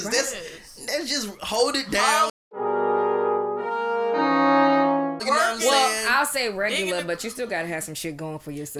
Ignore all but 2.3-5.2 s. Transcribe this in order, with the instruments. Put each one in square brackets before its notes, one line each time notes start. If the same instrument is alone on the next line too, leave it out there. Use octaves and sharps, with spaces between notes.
[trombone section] B2 G3 G#4 [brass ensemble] A#4
[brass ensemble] G#3 A#3 A#4
[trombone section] E3 F3 [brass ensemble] C#4 [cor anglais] D#4